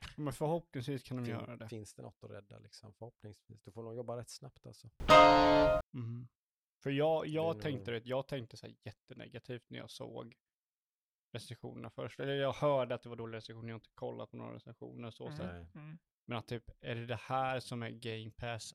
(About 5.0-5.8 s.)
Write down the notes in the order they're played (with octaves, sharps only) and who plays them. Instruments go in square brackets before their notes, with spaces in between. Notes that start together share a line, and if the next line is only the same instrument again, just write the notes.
[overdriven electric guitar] D3 [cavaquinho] C5 A#5 D#6 [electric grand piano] D#5 F5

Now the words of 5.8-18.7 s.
Mhm. För jag, jag Det är nog- tänkte det, jag tänkte så här jättenegativt när jag såg recensionerna först. Eller jag hörde att det var dåliga recensioner, jag har inte kollat på några recensioner så. så. Nej. Mm. Men att typ, är det det här som är Game Pass?